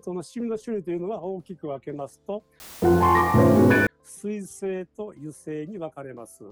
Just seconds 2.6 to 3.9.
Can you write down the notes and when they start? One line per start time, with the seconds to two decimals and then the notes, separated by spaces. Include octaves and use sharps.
2.82 F2 F4 F#5
3.00 G#5 A5 C6 C#6
3.15 D6 A#6
3.34 D#1 A3 C#4 F4 C5
3.55 G#2 B2 G#3 B3 C#4 F#4
3.70 F#6 G#6 A6 D7 D#7